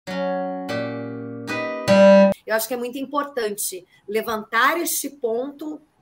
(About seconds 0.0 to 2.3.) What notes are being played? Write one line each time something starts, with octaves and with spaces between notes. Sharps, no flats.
F#3 C#4
A#2 G4
D#4 G4 B4
F3 G3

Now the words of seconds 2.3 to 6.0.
Eu acho que é muito importante levantar este ponto